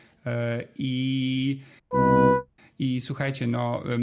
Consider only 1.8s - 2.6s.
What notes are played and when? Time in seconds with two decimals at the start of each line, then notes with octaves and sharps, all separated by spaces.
1.92 C2 B2 B4